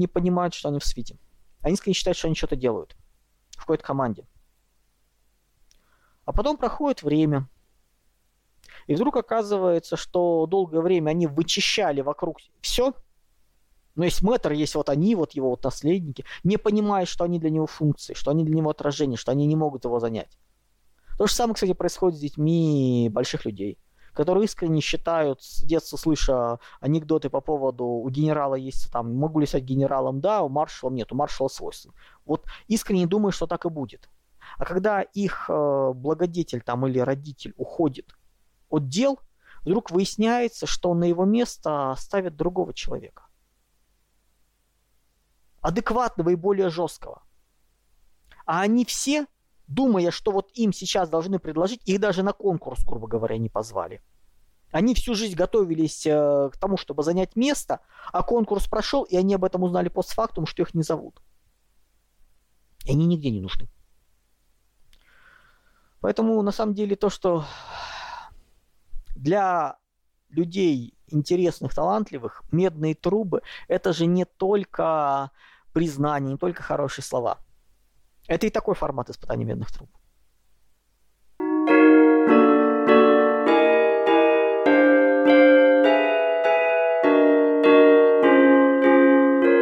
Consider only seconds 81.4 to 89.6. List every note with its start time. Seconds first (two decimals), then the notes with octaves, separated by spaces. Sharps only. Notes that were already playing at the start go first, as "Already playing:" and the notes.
Already playing: D#4 F#4
81.67 D#4 F#4 A#4 C#5 F5
82.27 A#3 D4 F#4 A4 D5
82.87 A#3 D4 F#4 A4 D5
83.46 E4 G4 A#4 D#5 G#5
84.06 E4 G4 A#4 D#5 G#5
84.66 D4 G4 C5 F5
85.25 D4 G4 C5 F5
85.84 G#4 B4 E5 G#5
86.44 G#4 B4 E5 G#5
87.03 D4 F#4 A#4 D#5
87.64 D4 F#4 A#4 D#5
88.23 C#4 F4 G#4 C5
88.82 C#4 F4 G#4 C5
89.42 F4 A#4 C#5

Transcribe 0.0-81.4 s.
не понимают, что они в свите. Они скорее считают, что они что-то делают в какой-то команде. А потом проходит время, и вдруг оказывается, что долгое время они вычищали вокруг все, но есть мэтр, есть вот они, вот его вот наследники, не понимая, что они для него функции, что они для него отражение, что они не могут его занять. То же самое, кстати, происходит с детьми больших людей– которые искренне считают, с детства слыша анекдоты по поводу у генерала есть там, могу ли стать генералом, да, у маршала нет, у маршала свойств. Вот искренне думаю, что так и будет. А когда их э, благодетель там или родитель уходит от дел, вдруг выясняется, что на его место ставят другого человека. Адекватного и более жесткого. А они все, думая, что вот им сейчас должны предложить, их даже на конкурс, грубо говоря, не позвали. Они всю жизнь готовились э, к тому, чтобы занять место, а конкурс прошел, и они об этом узнали постфактум, что их не зовут. И они нигде не нужны. Поэтому, на самом деле, то, что для людей интересных, талантливых, медные трубы, это же не только признание, не только хорошие слова. Это и такой формат испытания медных труб.